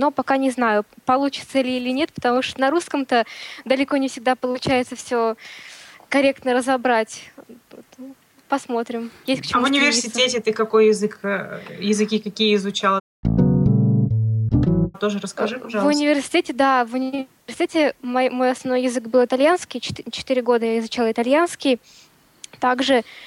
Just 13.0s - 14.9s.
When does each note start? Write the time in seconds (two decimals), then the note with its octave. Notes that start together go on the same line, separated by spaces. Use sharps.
13.25 A1
13.38 E1 C#3 F#3 B3
13.66 A#2 C#3 G3 A3
14.10 A2
14.51 D1 C#2 B2 D4
14.66 G#1 E3 F#3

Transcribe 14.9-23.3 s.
Тоже расскажи, пожалуйста. В университете, да, в университете мой, мой основной язык был итальянский. Четыре года я изучала итальянский. Также